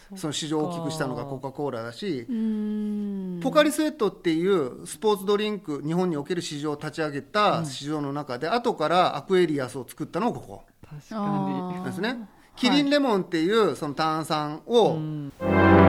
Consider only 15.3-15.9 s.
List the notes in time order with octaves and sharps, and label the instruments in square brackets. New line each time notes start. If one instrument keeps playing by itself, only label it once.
[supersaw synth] F#2 E3 G3 C5